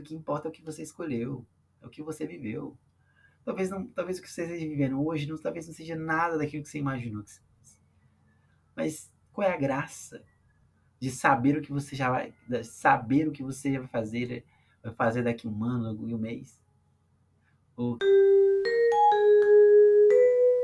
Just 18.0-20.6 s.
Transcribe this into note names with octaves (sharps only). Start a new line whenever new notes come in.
G4
A#4
G#5
G#4
G#4
B4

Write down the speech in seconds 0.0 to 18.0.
que importa é o que você escolheu, é o que você viveu. Talvez não, talvez o que você esteja vivendo hoje, não, talvez não seja nada daquilo que você imaginou Mas qual é a graça? De saber o que você já vai, saber o que você vai fazer, vai fazer daqui um ano um mês. Ou